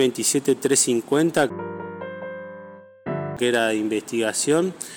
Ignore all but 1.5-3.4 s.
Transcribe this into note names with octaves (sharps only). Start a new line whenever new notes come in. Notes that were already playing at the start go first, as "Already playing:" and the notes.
Already playing: G2 F3
A#4
A#4
C5
C5
G2 D3 F3 E5